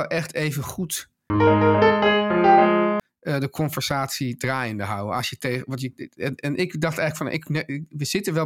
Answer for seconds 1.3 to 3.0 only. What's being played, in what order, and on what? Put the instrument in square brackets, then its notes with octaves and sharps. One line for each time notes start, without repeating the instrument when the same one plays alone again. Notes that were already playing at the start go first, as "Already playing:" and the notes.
Already playing: [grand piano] G#2
A#4
G#3
A#4
G#3
A4
G#3 G#4
F3
G4
G#3